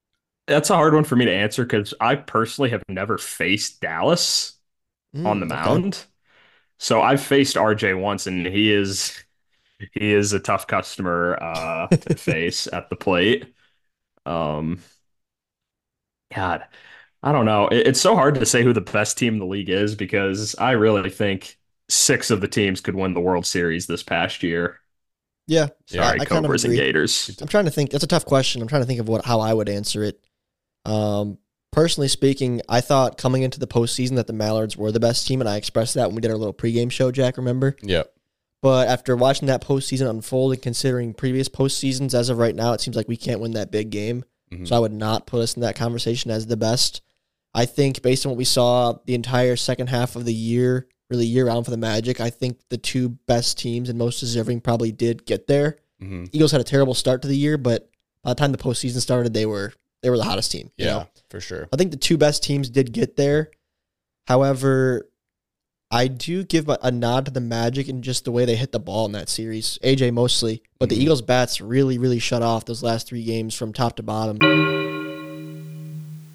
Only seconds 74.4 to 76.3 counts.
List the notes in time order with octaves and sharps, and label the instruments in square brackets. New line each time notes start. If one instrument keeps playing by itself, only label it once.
[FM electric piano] D#3 [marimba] D#4 G4 C#5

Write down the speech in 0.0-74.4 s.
That's a hard one for me to answer because I personally have never faced Dallas on the Mm, okay. mound. So I've faced RJ once, and he is he is a tough customer uh, to face at the plate. Um, God, I don't know. It- it's so hard to say who the best team in the league is because I really think six of the teams could win the World Series this past year. Yeah. Yeah, Sorry, I kind of and. Gators. I'm trying to think. That's a tough question. I'm trying to think of what how I would answer it. Um, personally speaking, I thought coming into the postseason that the Mallards were the best team, and I expressed that when we did our little pregame show. Jack, remember? Yep. But after watching that postseason unfold and considering previous postseasons, as of right now, it seems like we can't win that big game. Mhm. So I would not put us in that conversation as the best. I think based on what we saw the entire second half of the year, really year round for the Magic, I think the two best teams and most deserving probably did get there. hmm Eagles had a terrible start to the year, but by the time the postseason started, they were they were the hottest team. you Yeah, know? for sure. I think the two best teams did get there. However, I do give a, nod to the Magic and just the way they hit the ball in that series. AJ mostly, but the Mhm. Eagles bats really, really shut off those last three games from top to bottom.